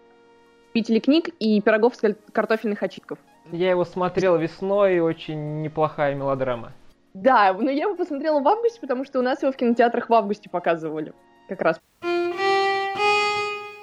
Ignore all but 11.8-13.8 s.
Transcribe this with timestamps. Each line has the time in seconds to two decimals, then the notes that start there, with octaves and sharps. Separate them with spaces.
12.03 F4
12.35 G4
12.97 G#4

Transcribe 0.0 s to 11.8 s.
«Любители книг и пирогов с картофельных очитков». Я его смотрел весной, очень неплохая мелодрама. Да, но я его посмотрела в августе, потому что у нас его в кинотеатрах в августе показывали. Как раз.